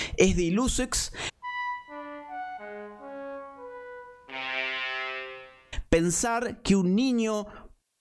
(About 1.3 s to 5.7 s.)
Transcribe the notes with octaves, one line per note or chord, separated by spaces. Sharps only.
B5
D4
F#5
G#3
C#4
B4
C3